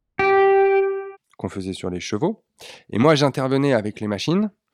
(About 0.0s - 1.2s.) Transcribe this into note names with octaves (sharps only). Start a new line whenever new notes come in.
G4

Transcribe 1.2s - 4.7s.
qu'on faisait sur les chevaux. Et moi, j'intervenais avec les machines